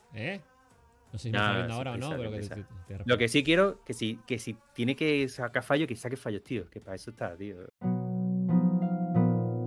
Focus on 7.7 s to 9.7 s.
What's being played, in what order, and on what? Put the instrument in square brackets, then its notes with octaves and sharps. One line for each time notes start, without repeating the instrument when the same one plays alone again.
[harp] B2 F#3 B3 F#5
F3 B3 D#4
F5
A#2 F3 B3